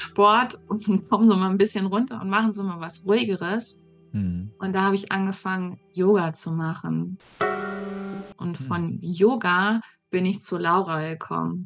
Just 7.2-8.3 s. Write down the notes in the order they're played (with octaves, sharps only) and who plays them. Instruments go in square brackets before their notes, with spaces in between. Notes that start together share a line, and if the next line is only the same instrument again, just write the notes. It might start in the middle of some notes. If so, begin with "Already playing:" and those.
[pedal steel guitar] G3 F6 F#6 [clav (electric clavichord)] F#4 E5 [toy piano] G#4 C#5